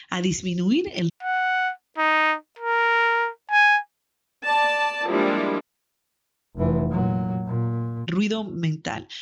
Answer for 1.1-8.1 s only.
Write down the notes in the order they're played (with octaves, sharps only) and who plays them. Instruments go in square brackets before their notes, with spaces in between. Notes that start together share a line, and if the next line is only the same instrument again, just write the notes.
[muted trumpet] F#5
D#4
A#4
G#5
[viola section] D5 A5
F3 G3 G#3 A#3 D4 E4
[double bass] F1 E3
A#2 F#3
A#2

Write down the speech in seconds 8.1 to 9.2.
ruido mental.